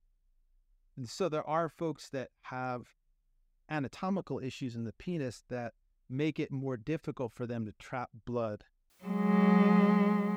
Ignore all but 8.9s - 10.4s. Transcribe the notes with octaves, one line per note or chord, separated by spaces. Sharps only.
F#3 G#3